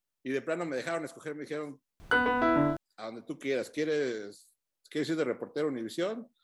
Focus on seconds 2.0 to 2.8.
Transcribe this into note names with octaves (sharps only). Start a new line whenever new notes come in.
B3 F#6
B3
E4
D3